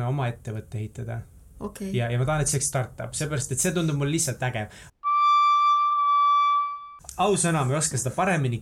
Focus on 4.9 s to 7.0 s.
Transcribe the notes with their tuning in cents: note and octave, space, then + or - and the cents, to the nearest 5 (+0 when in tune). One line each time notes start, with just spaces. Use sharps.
D6 -5
D6 -25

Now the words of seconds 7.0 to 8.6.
ausõna, ma ei oska seda paremini